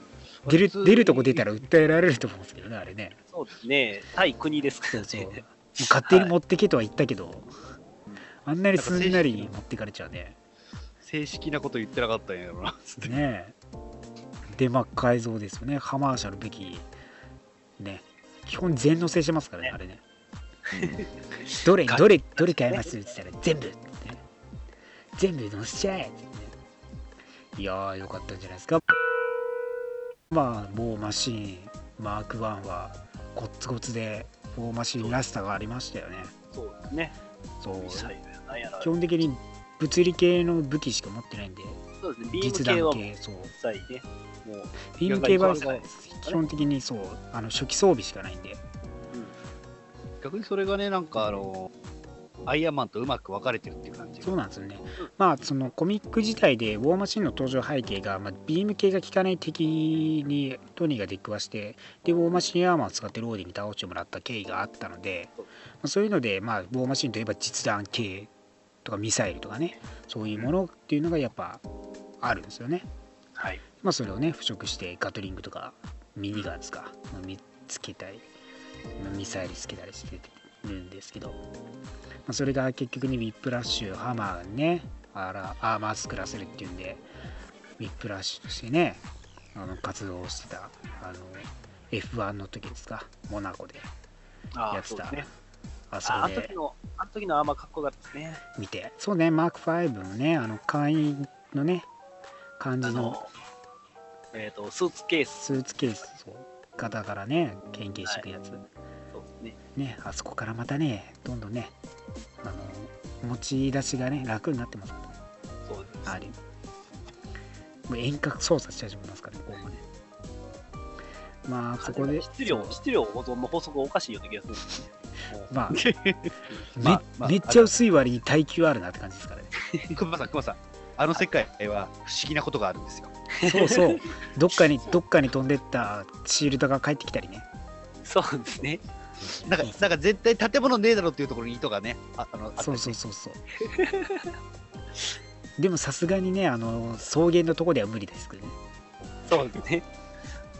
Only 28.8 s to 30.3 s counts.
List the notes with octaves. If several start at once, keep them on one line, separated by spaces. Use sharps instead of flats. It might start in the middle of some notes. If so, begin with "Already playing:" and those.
A#4 B4 E6 F#6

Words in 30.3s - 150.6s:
まあ、ボーマシーン、マーク1は、ゴッツゴツで、ボーマシーンらしさがありましたよね。そうですね。そう。基本的に物理系の武器しか持ってないんで、そうですね。ビーム実系はもう弾系、そう。もう、ビーム系は基本的にそう、あの初期装備しかないんで、逆にそれがね、なんかあの、アイアンマンとうまく分かれてるっていう感じ。そうなんですよね。まあ、そのコミック自体で、ウォーマシンの登場背景が、まあ、ビーム系が効かない敵にトニーが出くわして、で、ウォーマシンアーマーを使ってローディに倒してもらった経緯があったので、まあ、そういうので、まあ、ウォーマシンといえば実弾系とかミサイルとかね、そういうものっていうのがやっぱあるんですよね。はい。まあ、それをね、腐食してガトリングとかミニガンですか、まあ見つけたり、まあミサイルつけたりしてるんですけど、まあ、それが結局ね、ウィップラッシュ、ハマーにね、あらアーマー作らせるっていうんで、ウィップラッシュとしてね、あの活動をしてた、あの F1 の時ですか、モナコで やってた。あそこで。ああの時の、あの時のアーマーかっこよかったですね。見て、そうね、マーク5のね、あの会員のね、感じの。えっ、と、スーツケース。スーツケースそう。型からね研究していくやつ、そうですね。ねあそこからまたねどんどんねあの持ち出しがね楽になってます。そうです。ある意味もう遠隔操作し始めますからねこうもね。まあそこで。質量、質量保存の法則がおかしいような気がするんですね。まあめまあまあめっちゃ薄い割に耐久あるなって感じですからね。クマさん、クマさん、あの世界は不思議なことがあるんですよ。そうそう。どっかにどっかに飛んでったシールドが帰ってきたりね。そうですね。なんか、なんか絶対建物ねえだろっていうところに糸がね、ああのあそうそうそうそう。でもさすがにねあの草原のとこでは無理ですけどね。そうですね。